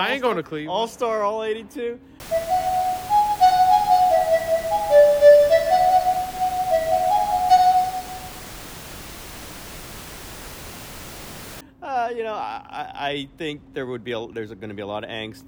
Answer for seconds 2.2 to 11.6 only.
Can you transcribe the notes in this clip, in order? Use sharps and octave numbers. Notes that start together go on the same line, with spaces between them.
E5
F#5
G#5
F#5
G#5
F#5
E5
E5
E5
G#5
D5
D5
E5
F#5
F#5
F#5
E5
F#5
G#5
F#5
F#5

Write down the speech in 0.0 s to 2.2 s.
I ain't going to Cleveland. All star, all eighty-two.